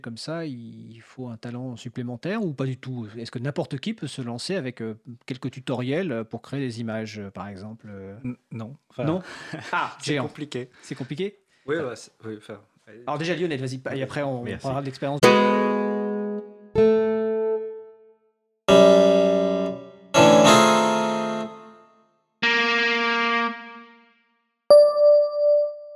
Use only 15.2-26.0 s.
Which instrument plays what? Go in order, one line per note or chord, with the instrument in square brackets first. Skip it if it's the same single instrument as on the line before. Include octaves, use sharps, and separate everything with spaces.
[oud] G#3 B3 F#4
[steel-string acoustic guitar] A3 A4
[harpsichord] F#2 G3
A2 D3 E3 C#4
D#3 A3 C4 D#4 F4 G#4
[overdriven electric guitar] A#3
[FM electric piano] D5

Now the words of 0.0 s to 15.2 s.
comme ça, il faut un talent supplémentaire ou pas du tout? Est-ce que n'importe qui peut se lancer avec quelques tutoriels pour créer des images, par exemple Non. non? Ah, c'est compliqué. C'est compliqué? Oui, oui enfin, alors déjà Lionel, vas-y, et après on parlera de l'expérience